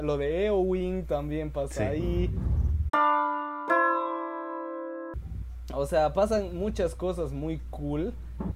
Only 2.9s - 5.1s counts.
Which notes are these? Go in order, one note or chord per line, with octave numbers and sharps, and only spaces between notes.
D4 F5 B5
E4 C5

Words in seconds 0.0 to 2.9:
Lo de Eowyn también pasa ahí.